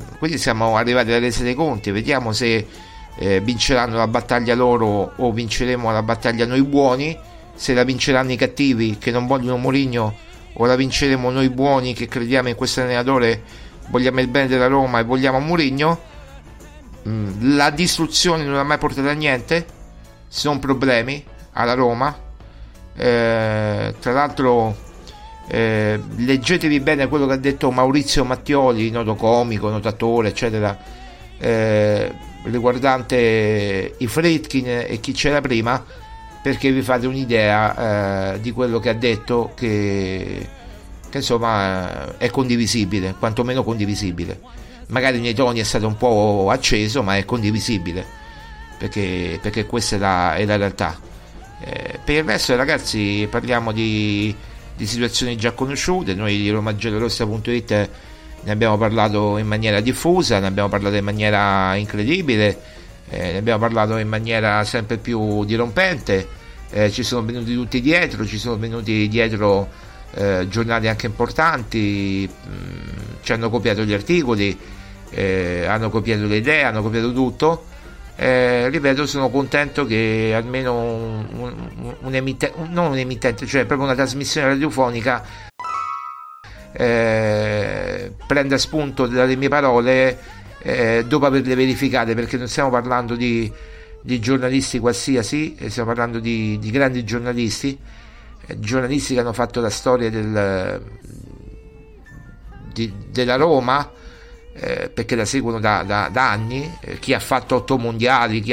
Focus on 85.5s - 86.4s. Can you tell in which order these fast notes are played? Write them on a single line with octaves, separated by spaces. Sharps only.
B5 E6 D#6 C#6